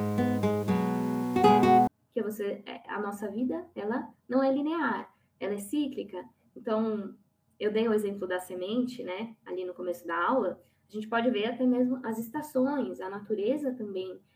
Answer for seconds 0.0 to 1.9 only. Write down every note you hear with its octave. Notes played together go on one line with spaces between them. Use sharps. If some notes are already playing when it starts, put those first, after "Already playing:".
Already playing: G#2 G#3
B3
G#3
B2 F#3 G#3
F#4
B2 G#3 G#4
F#4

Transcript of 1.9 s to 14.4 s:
Que você, é, a nossa vida, ela não é linear, ela é cíclica. Então, eu dei o exemplo da semente, né, ali no começo da aula. A gente pode ver até mesmo as estações, a natureza também